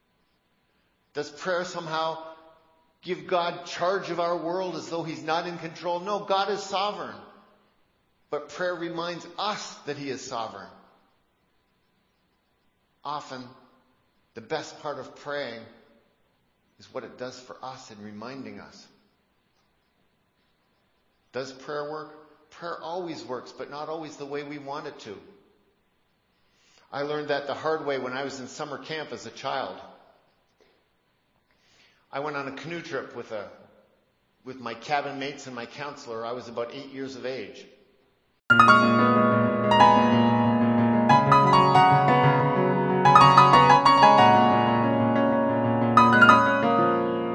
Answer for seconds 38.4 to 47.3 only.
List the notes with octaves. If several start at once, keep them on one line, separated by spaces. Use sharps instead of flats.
A#2 F6
D#6
G#3 C#6 F6
A#2
B3
G#3
A#2
A#2
G#3
A#5
B3 G#5 B5
A#2
A#2
A#2
A#2
A#2
A#2
G#3
C#3 G#5 B5
C#3
B5 D#6
F#3 B5
A#5 C#6
F#3
C#3 F#5 A#5
C#3
B3
C#3
C#3
F#3
F#3
F#3
C#3 G#5 B5
D#6
C#3 A#5 C#6
F#3 B5 D#6
B3 A#5 C#6
C#4 G#5 B5
C#4 A#5 C#6
A#5
G#3 G#5 B5
A#2 F#5 A#5
A#2
A#2
A#2
C#4
A#2
C#4
C#4
A#2
A#2
A#2
A#2 B5 D#6
G#3 F#6
F6
C#4 B5 D#6
C#4
A#3
F3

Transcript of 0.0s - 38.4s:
Does prayer somehow give God charge of our world as though He's not in control? No, God is sovereign. But prayer reminds us that He is sovereign. Often, the best part of praying is what it does for us in reminding us. Does prayer work? Prayer always works, but not always the way we want it to. I learned that the hard way when I was in summer camp as a child. I went on a canoe trip with a, with my cabin mates and my counselor. I was about eight years of age